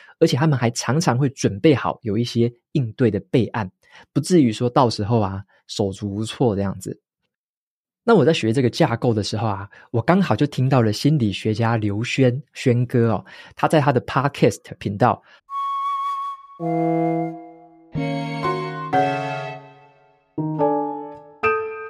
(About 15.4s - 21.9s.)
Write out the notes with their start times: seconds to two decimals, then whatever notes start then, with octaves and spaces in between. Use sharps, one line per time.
15.50 C#6
16.61 E3 F5
17.95 D#3 A#3 C#4 C#5 C#7
18.43 F#4 C6
18.93 C#3 A4 C#5 E5 F#5
20.38 D#3
20.58 D4 A4 D5 G#5
21.43 A4 D#6 G6 D7 E7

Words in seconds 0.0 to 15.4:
而且他们还常常会准备好有一些应对的备案，不至于说到时候啊手足无措这样子。那我在学这个架构的时候啊，我刚好就听到了心理学家刘轩轩哥哦，他在他的 Podcast 频道